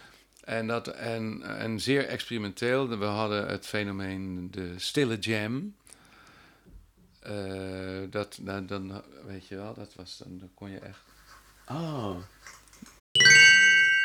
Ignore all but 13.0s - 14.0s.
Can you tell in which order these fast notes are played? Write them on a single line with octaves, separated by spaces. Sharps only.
F#7 B6 G6 C#7 F7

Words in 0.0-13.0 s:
En, dat, en, en zeer experimenteel. We hadden het fenomeen de stille jam. Eh, dat, nou, dan weet je wel, dat was, dan, dan kon je echt Oh.